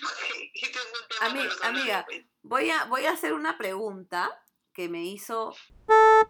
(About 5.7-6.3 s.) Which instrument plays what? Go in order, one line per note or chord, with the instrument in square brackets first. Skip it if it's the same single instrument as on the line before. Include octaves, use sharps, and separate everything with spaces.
[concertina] A4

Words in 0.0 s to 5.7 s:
amiga, amiga pues. voy, a, voy a hacer una pregunta que me hizo,